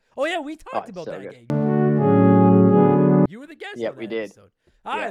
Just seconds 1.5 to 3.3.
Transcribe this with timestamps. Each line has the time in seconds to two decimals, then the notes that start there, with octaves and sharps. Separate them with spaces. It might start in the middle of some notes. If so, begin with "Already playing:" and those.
Already playing: D3 A3 D4
1.63 F#4
1.98 A2 F#3 C#4 G#4
2.69 D3 F#3 B3 D4 G#4